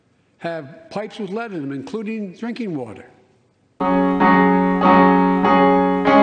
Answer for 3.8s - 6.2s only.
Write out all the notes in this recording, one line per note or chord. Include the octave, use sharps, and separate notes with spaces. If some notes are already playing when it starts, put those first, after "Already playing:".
Already playing: F#3 C#4 G#4
F#3 C#4 G#4
F#3 C#4 G#4
F#3 C#4 G#4
G#3 C#4 G#4